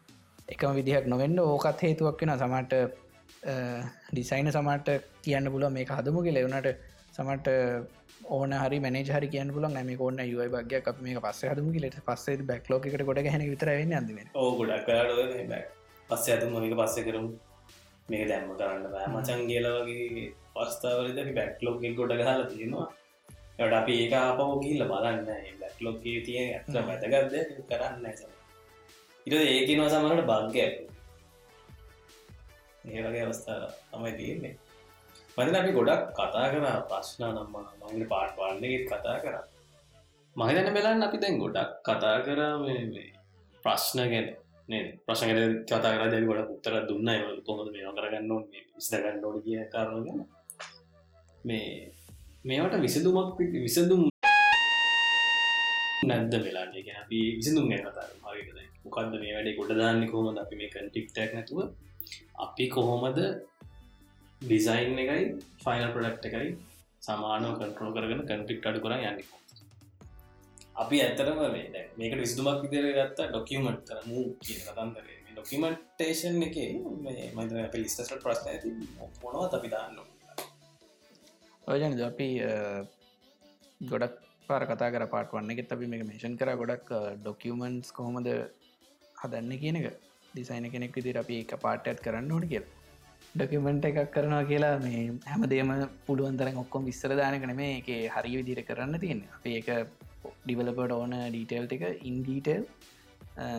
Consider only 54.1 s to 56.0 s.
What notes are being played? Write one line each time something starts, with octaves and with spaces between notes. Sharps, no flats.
G#5
A#5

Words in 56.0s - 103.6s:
නැද්ද වෙලාගේ ගැන අපි විසිදුම් ගැන කතා මගේද මොකක්ද මේ වැඩේ? ගොඩදාන්න කොහොමද? අපි මේ කටික්ටක් නැතුව. අපි කොහොමද ඩිසයින් එකයි ෆයිනල් ප්‍රඩක්් එකයි සමානව කන්ට්‍රෝ කරගෙන කන්ටික් අඩු කර යන්න. අපි ඇතරම මේ මේක විස්දුමක් විදර ගත්ත ඩොකියමට් කරමු කිය කතන්දර. ඩොකිමටේෂන් එක මත අප ලිස්ටට ප්‍රශ්න ඇති මොනවත් අපි දාන්න ඔයජන අපි ගොඩක් පාර කතා කර පාට වන්න එකෙත් අපි මේ මේෂන් කර. ගොඩක් ඩොකියමන්ස් කොහොමද හදන්න කියන එක දිසයින කෙනෙක් විදිර අපි එක පාටඇත් කරන්න ඕට කියලා ඩොකිමෙන්ට් එකක් කරනවා කියලා මේ හැමදේම පුළුවන්තරන් ඔක්කොම් විස්සර දානකන මේ එක හරි විදිර කරන්න තියෙන අප ඒක ඩිවලපට ඕන ඩීටේල් එක ඉන්ඩීටල්